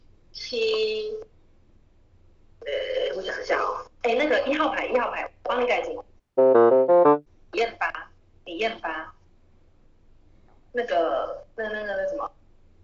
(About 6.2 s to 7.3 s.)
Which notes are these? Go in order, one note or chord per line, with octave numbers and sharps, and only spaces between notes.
C3
A#2
C3
F3
D3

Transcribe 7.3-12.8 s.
李艳发，李艳发，那个那那那那什么，